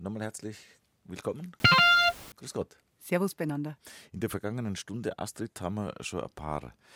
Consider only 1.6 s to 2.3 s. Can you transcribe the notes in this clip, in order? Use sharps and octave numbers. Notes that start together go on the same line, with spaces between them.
F5
C5
F5